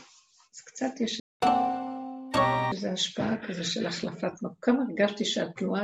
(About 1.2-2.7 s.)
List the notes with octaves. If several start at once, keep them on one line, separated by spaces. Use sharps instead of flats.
A#3 C4 D4 F#5
B2 D4 D#4 G4 C#5 A#5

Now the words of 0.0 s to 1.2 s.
קצת יש